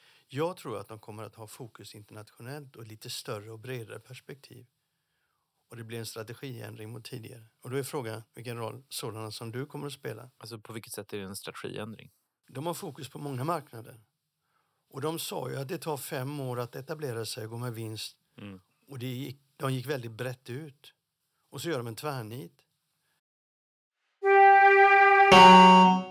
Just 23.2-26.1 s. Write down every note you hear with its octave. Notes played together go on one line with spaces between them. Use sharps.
G4
F#3